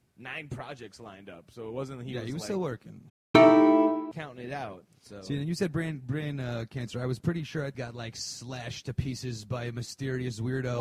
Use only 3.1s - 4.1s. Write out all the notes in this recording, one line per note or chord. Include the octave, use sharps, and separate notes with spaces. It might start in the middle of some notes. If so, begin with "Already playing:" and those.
A3 D#4 E4 G4 A4 G5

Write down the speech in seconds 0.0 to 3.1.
nine projects lined up. So it wasn't he Yeah, was he was like, still working.